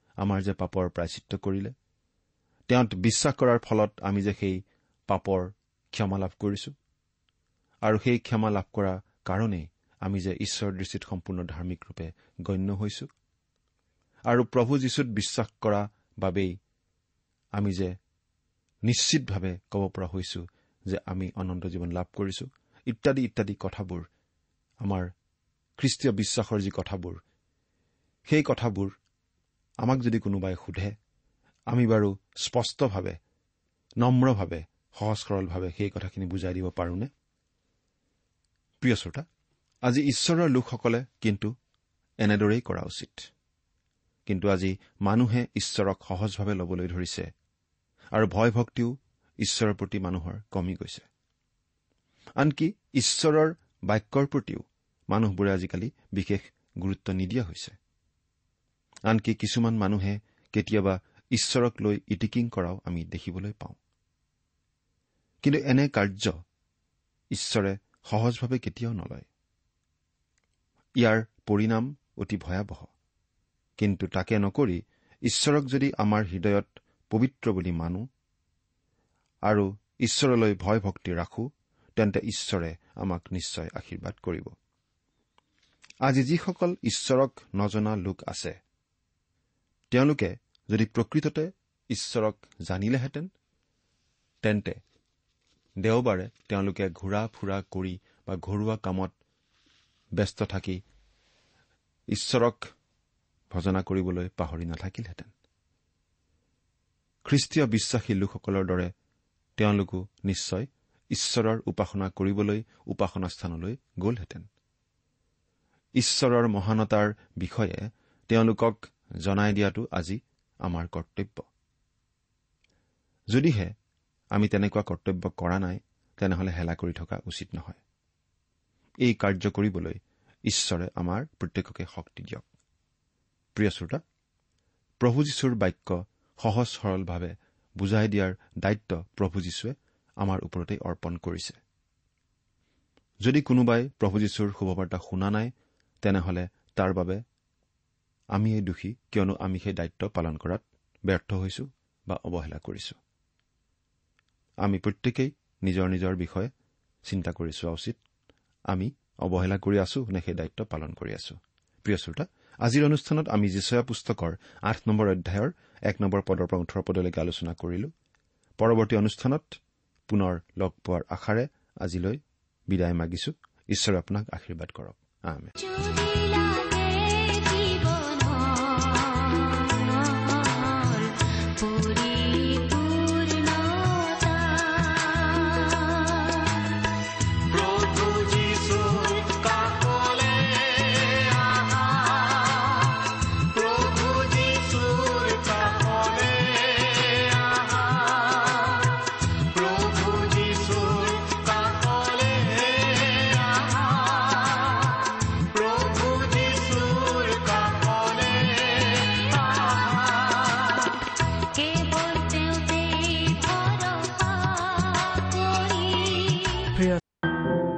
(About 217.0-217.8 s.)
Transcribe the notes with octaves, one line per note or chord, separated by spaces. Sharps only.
E2 G6
C3
F3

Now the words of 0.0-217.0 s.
আমাৰ যে পাপৰ প্ৰায়চিত্ৰ কৰিলে তেওঁত বিশ্বাস কৰাৰ ফলত আমি যে সেই পাপৰ ক্ষমা লাভ কৰিছো আৰু সেই ক্ষমা লাভ কৰাৰ কাৰণেই আমি যে ঈশ্বৰৰ দৃষ্টিত সম্পূৰ্ণ ধাৰ্মিক ৰূপে গণ্য হৈছো। আৰু প্ৰভু যীশুত বিশ্বাস কৰা বাবেই আমি যে নিশ্চিতভাৱে ক'ব পৰা হৈছো যে আমি অনন্ত জীৱন লাভ কৰিছো। ইত্যাদি ইত্যাদি কথাবোৰ আমাৰ খ্ৰীষ্টীয় বিশ্বাসৰ যি কথাবোৰ সেই কথাবোৰ আমাক যদি কোনোবাই সোধে আমি বাৰু স্পষ্টভাৱে নম্ৰভাৱে সহজ সৰলভাৱে সেই কথাখিনি বুজাই দিব পাৰোনে? প্ৰিয় শ্ৰোতা আজি ঈশ্বৰৰ লোকসকলে কিন্তু এনেদৰেই কৰা উচিত। কিন্তু আজি মানুহে ঈশ্বৰক সহজভাৱে ল'বলৈ ধৰিছে। আৰু ভয় ভক্তিও ঈশ্বৰৰ প্ৰতি মানুহৰ কমি গৈছে। আনকি ঈশ্বৰৰ বাক্যৰ প্ৰতিও মানুহবোৰে আজিকালি বিশেষ গুৰুত্ব নিদিয়া হৈছে। আনকি কিছুমান মানুহে কেতিয়াবা ঈশ্বৰক লৈ ইটিকিং কৰাও আমি দেখিবলৈ পাওঁ। কিন্তু এনে কাৰ্য ঈশ্বৰে সহজভাৱে কেতিয়াও নলয়। ইয়াৰ পৰিণাম অতি ভয়াৱহ। কিন্তু তাকে নকৰি ঈশ্বৰক যদি আমাৰ হৃদয়ত পবিত্ৰ বুলি মানো। আৰু ঈশ্বৰলৈ ভয় ভক্তি ৰাখো তেন্তে ঈশ্বৰে আমাক নিশ্চয় আশীৰ্বাদ কৰিব। আজি যিসকল ঈশ্বৰক নজনা লোক আছে তেওঁলোকে যদি প্ৰকৃততে ঈশ্বৰক জানিলেহেঁতেন তেন্তে দেওবাৰে তেওঁলোকে ঘূৰা ফুৰা কৰি বা ঘৰুৱা কামত ব্যস্ত থাকি ঈশ্বৰক ভজনা কৰিবলৈ পাহৰি নাথাকিলহেঁতেন। খ্ৰীষ্টীয় বিশ্বাসী লোকসকলৰ দৰে তেওঁলোকো নিশ্চয় ঈশ্বৰৰ উপাসনা কৰিবলৈ উপাসনা স্থানলৈ গ'লহেঁতেন। ঈশ্বৰৰ মহানতাৰ বিষয়ে তেওঁলোকক জনাই দিয়াটো আজি আমাৰ কৰ্তব্য। যদিহে আমি তেনেকুৱা কৰ্তব্য কৰা নাই তেনেহলে হেলা কৰি থকা উচিত নহয়। এই কাৰ্য কৰিবলৈ ঈশ্বৰে আমাৰ প্ৰত্যেককে শক্তি দিয়ক। প্ৰিয় শ্ৰোতা প্ৰভু যীশুৰ বাক্য সহজ সৰলভাৱে বুজাই দিয়াৰ দায়িত্ব প্ৰভু যীশুৱে আমাৰ ওপৰতেই অৰ্পণ কৰিছে। যদি কোনোবাই প্ৰভু যীশুৰ শুভবাৰ্তা শুনা নাই তেনেহলে তাৰ বাবে আমিয়েই দোষী কিয়নো আমি সেই দায়িত্ব পালন কৰাত ব্যৰ্থ হৈছো বা অৱহেলা কৰিছো। আমি প্ৰত্যেকেই নিজৰ নিজৰ বিষয়ে চিন্তা কৰি চোৱা উচিত। আমি অৱহেলা কৰি আছো নে সেই দায়িত্ব পালন কৰি আছো? প্ৰিয় শ্ৰোতা আজিৰ অনুষ্ঠানত আমি যিচয়া পুস্তকৰ আঠ নম্বৰ অধ্যায়ৰ এক নম্বৰ পদৰ পৰা ওঠৰ পদলৈকে আলোচনা কৰিলো। পৰৱৰ্তী অনুষ্ঠানত পুনৰ লগ পোৱাৰ আশাৰে আজিলৈ বিদায় মাগিছো। ঈশ্বৰে আপোনাক আশীৰ্বাদ কৰক।